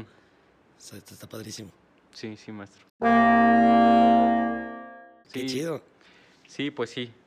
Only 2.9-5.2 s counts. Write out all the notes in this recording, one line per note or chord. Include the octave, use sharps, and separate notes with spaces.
C2 A#3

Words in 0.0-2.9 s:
O sea, esto está padrísimo. Sí, sí, maestro.